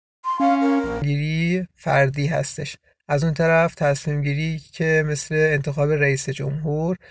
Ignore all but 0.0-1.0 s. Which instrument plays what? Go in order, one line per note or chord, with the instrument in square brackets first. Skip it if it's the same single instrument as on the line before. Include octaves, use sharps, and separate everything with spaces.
[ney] C6
[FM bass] C#4 [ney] F5
[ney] A#4
[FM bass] A#1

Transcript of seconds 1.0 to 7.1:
گیری فردی هستش. از اون طرف تصمیم گیری که مثل انتخاب رئیس جمهور